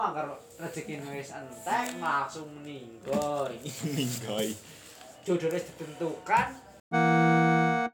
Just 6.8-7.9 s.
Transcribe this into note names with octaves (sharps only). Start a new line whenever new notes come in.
E3 A#3 F#5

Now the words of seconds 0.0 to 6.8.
anggar rezeki wis entek langsung meninggal. Ninggoy. Jodoh wis ditentukan,